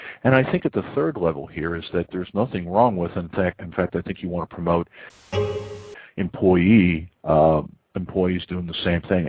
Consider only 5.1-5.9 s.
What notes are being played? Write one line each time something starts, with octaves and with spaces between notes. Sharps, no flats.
C#4 D4 G#4 C5